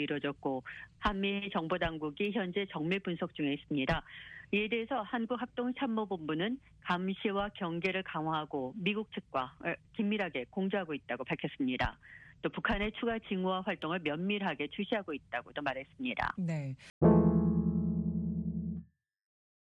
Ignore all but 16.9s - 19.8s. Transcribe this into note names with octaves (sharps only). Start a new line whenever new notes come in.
D#2 E3 F3 G#3 A3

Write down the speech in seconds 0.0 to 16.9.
이루어졌고 한미 정보 당국이 현재 정밀 분석 중에 있습니다. 이에 대해서 한국 합동 참모본부는 감시와 경계를 강화하고 미국 측과 긴밀하게 공조하고 있다고 밝혔습니다. 또 북한의 추가 징후와 활동을 면밀하게 주시하고 있다고도 말했습니다. 네.